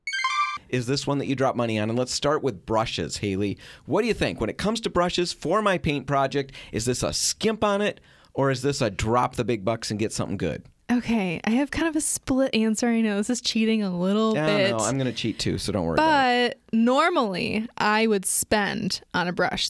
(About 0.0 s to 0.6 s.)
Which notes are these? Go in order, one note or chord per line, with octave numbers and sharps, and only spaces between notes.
C#7
G6
C7
C6
D6